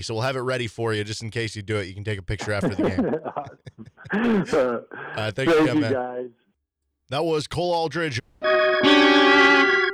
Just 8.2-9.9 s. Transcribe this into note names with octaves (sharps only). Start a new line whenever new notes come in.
F#4 D#5 G#6
C#4 D4 G4
F6 B6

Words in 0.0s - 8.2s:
So we'll have it ready for you just in case you do it. You can take a picture after the game. uh, thank you, thank again, you man. guys. That was Cole Aldrich.